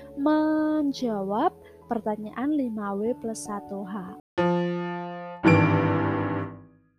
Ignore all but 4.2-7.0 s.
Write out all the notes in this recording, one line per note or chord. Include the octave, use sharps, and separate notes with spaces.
F3
G#1 G2 D#3 E3 D7